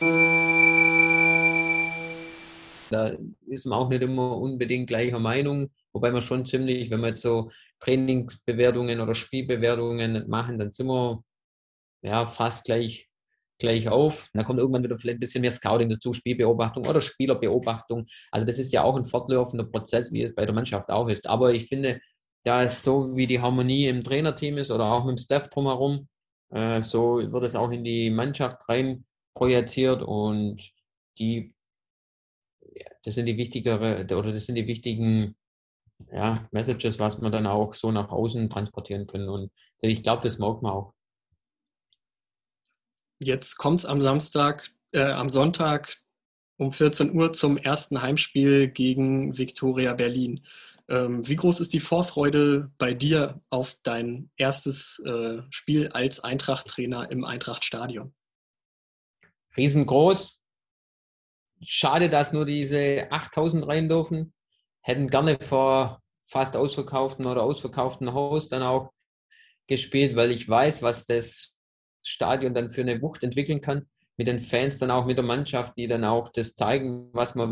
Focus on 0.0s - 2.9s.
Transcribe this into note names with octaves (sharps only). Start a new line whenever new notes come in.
E3 D7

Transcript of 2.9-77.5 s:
Da ist man auch nicht immer unbedingt gleicher Meinung, wobei man schon ziemlich, wenn man jetzt so Trainingsbewertungen oder Spielbewertungen machen, dann sind wir ja fast gleich, gleich auf. dann kommt irgendwann wieder vielleicht ein bisschen mehr Scouting dazu, Spielbeobachtung oder Spielerbeobachtung. Also das ist ja auch ein fortlaufender Prozess, wie es bei der Mannschaft auch ist. Aber ich finde, da ist so, wie die Harmonie im Trainerteam ist oder auch mit dem Staff drumherum, äh, so wird es auch in die Mannschaft rein projiziert und die, das sind die wichtigere oder das sind die wichtigen ja, Messages, was wir dann auch so nach außen transportieren können. Und ich glaube, das mag man auch. Jetzt kommt es am Samstag, äh, am Sonntag um 14 Uhr zum ersten Heimspiel gegen Viktoria Berlin. Ähm, wie groß ist die Vorfreude bei dir auf dein erstes äh, Spiel als Eintracht-Trainer im Eintracht-Stadion? Riesengroß. Schade, dass nur diese 8000 rein dürfen hätten gerne vor fast ausverkauften oder ausverkauften Haus dann auch gespielt, weil ich weiß, was das Stadion dann für eine Wucht entwickeln kann. Mit den Fans dann auch mit der Mannschaft, die dann auch das zeigen, was man